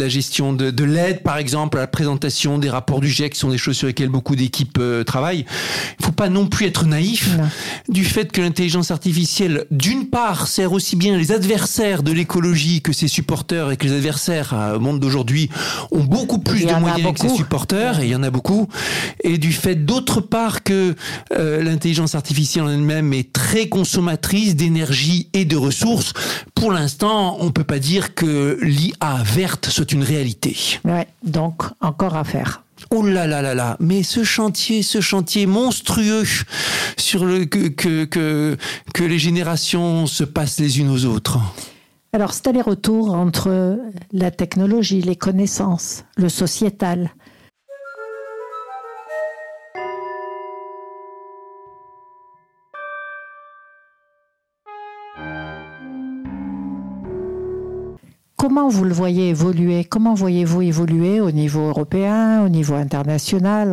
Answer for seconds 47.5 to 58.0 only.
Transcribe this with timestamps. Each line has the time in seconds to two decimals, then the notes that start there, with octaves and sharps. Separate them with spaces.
47.69 C#5
47.84 F6
47.96 A4
48.12 C#5
48.24 A4
48.38 B4
48.51 E6
48.67 G5
48.82 A#4
48.95 A5
49.08 D#5
49.75 F#4 G4 D#5 F#5 B5 A6 C7
52.74 D5 D6 G6
54.67 G#4
55.16 D#2 G5
55.79 C4
56.25 C2 C#4
57.03 D1 F#4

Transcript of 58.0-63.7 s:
Comment vous le voyez évoluer? Comment voyez-vous évoluer au niveau européen, au niveau international?